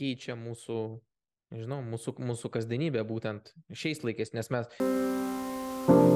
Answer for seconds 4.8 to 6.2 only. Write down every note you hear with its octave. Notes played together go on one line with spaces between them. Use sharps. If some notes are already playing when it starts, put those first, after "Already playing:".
Already playing: G3 C4
C3 F3 A#3 D4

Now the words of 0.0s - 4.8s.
keičia mūsų nežinau, mūsų, mūsų kasdienybė būtent šiais laikais, nes mes,